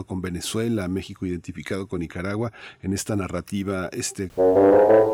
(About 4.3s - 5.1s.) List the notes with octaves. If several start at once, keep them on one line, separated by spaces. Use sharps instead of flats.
F#2
G2
G#2
A2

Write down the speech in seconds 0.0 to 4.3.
con Venezuela, México identificado con Nicaragua, en esta narrativa este